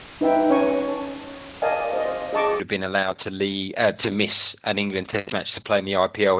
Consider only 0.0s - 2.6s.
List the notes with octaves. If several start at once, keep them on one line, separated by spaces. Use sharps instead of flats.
D#4 B4 E5 G5
C#4 C#5 G#5 A#5 C#6
A5
A#4 D5 D#5 F5 G#5 A5
C5 D#5
G#4 D#5 A5 C#6 D6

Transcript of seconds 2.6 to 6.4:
have been allowed to leave uh, to miss an England Test match to play in the IPL,